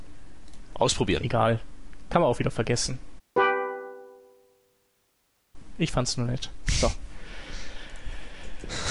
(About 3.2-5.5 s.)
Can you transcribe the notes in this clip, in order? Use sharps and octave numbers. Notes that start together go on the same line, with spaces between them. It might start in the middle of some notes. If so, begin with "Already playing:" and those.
G4 B4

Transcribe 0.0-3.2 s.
Ausprobieren. Egal. Kann man auch wieder vergessen.